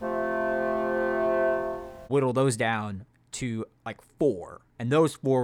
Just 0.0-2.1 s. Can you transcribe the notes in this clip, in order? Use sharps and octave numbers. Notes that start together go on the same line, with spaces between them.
C3 F3 A3